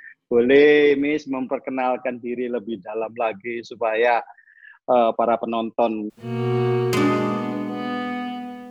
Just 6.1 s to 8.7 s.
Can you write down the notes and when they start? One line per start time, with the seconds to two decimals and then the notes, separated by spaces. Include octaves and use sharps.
6.22 B2 A#3 F#4
6.93 G#3 D4
7.30 B3
7.70 B3